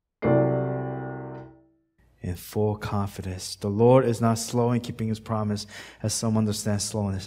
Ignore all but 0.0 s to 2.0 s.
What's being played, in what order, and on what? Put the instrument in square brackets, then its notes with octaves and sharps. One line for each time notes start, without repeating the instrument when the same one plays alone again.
[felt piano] C2 C3 F#3 A4 D5 C7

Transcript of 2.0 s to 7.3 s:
in full confidence. The Lord is not slow in keeping his promise, as some understand slowness.